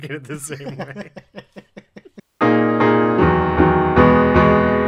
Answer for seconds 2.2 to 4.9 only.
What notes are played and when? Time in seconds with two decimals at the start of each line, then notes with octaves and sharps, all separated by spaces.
2.41 A#2 A#3 D#4 G#4
2.80 A#2 A#3 D#4 G#4
3.18 E2 D#3 F#3
3.57 E2 D#3 F#3
3.96 E2 B2 G#3 B3
4.34 E2 B2 G#3 B3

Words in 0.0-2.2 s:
at it the same way.